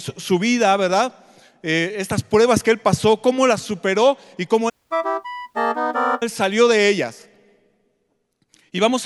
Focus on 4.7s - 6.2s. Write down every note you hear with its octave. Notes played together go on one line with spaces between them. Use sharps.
E4 E5 D6
E4 G4
B5
A#3 G#4 D#5 A5
B3 D#4
B3 C4 A#4 D5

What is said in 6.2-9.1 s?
él salió de ellas. Y vamos